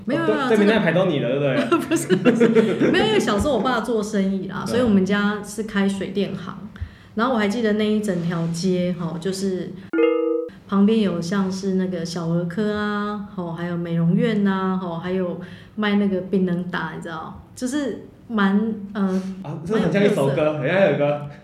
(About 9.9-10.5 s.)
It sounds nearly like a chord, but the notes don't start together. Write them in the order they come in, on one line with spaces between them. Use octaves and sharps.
E4 A#4 B4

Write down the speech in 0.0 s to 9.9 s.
没有没有，对面那排都你了，对不对？不是不是，没有，因为小时候我爸做生意啦，所以我们家是开水电行。然后我还记得那一整条街，哈，就是